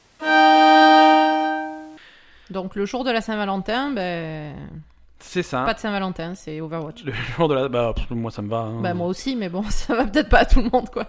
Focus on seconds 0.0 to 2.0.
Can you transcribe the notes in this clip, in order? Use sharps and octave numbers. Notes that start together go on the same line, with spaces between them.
D#4 G5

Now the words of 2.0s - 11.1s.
Donc le jour de la Saint-Valentin, ben C'est ça. pas de Saint-Valentin, c'est Overwatch. Le jour de la, bah pff, moi ça me va. hein. Bah moi aussi, mais bon, ça va peut-être pas à tout le monde quoi.